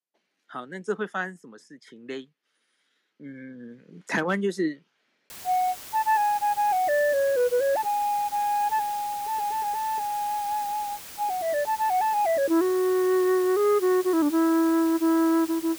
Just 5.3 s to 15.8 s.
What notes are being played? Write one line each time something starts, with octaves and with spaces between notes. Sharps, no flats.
F#5
A5
A5
G#5
G#5
G#5
F#5
D5
C#5
B4
B4
C#5
A5
G#5
G#5
A5
G#5
A5
G#5
A5
G#5
A5
G#5
G#5
F#5
E5
D5
A5
A5
F#5
A5
G#5
E5
C#5
E4
F#4
G#4
F#4
F#4
E4
D4
E4
E4
E4
E4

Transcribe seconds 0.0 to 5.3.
好，那这会发生什么事情嘞？嗯，台湾就是